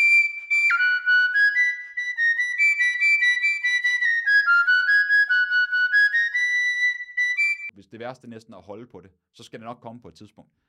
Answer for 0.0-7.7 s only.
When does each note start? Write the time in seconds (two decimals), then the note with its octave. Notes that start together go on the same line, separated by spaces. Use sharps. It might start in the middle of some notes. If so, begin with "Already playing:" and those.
Already playing: D7
0.50 D7
0.70 F6
0.78 F#6
1.06 F#6
1.34 G#6
1.55 B6
1.97 B6
2.17 A#6
2.38 B6
2.58 D7
2.79 B6
3.01 D7
3.21 B6
3.43 D7
3.63 B6
3.83 B6
4.01 B6
4.05 A#6
4.26 G#6
4.46 F6
4.67 F#6
4.87 G#6
5.08 G#6
5.29 F#6
5.50 F#6
5.72 F#6
5.92 G#6
6.13 A#6
6.34 B6
7.17 B6
7.37 D7